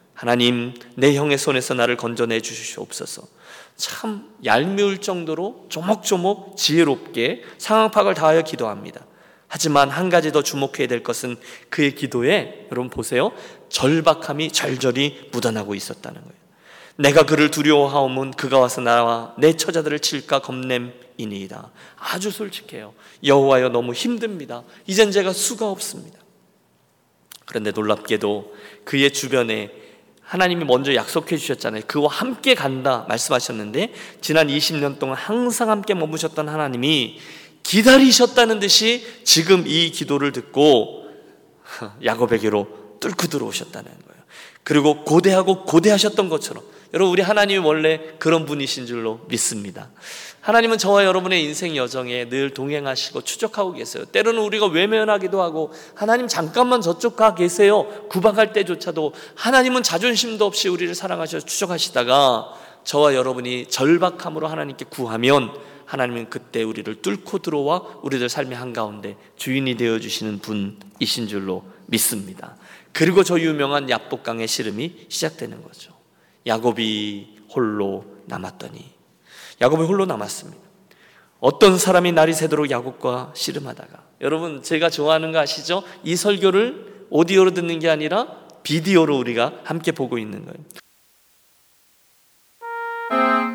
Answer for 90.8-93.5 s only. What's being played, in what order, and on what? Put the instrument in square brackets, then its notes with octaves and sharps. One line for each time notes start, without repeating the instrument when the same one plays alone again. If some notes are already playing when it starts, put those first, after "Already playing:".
[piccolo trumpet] A#4
[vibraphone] A#3 E6 [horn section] C4 [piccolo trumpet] G#4 [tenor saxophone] E5